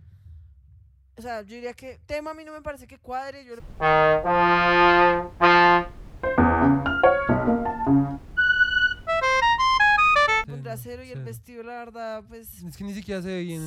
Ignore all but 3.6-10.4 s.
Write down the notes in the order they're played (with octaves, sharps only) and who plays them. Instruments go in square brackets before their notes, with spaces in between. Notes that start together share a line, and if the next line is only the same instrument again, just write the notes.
[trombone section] D#3
F3
F3
[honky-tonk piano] C5
E2
C#3
F6
C#5
B1
A#3
A5
C#3
[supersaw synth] F#6
[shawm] E5
C5
A#5
C6
G#5
D#6
D5
A4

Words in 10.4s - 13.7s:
Sí, pondría no, cero y el vestido, la verdad, pues... Es que ni siquiera se ve bien.